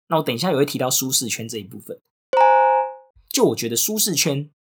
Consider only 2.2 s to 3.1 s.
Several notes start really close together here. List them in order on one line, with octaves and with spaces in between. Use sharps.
C5 A#5 G#5